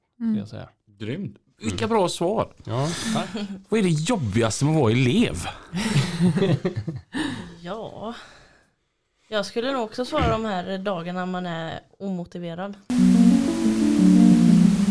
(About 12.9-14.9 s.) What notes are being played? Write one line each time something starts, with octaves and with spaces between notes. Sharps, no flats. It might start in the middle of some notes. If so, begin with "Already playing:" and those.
Already playing: B3
F#3
A#3
C#4
E4
A3
D4
F#3
A#3
F3
G#3
G3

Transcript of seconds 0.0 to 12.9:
Skulle jag säga. Grymt. Vilka bra svar. Ja, tack. Vad är det jobbigaste med att vara elev? Ja. Jag skulle nog också svara de här dagarna man är omotiverad.